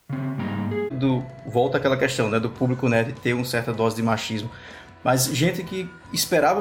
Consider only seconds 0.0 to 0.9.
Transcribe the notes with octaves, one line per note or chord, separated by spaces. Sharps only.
C#3 C4
G#2 G3 A#3 G5 A#5
G#4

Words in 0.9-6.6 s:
do- volta àquela questão, né? Do público nerd ter uma certa dose de machismo. Mas gente que esperava